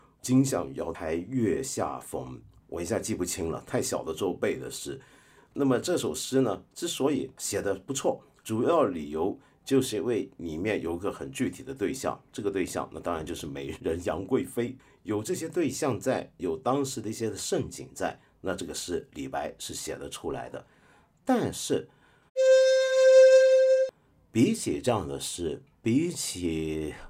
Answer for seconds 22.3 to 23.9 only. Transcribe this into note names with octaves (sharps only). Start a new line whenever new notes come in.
C5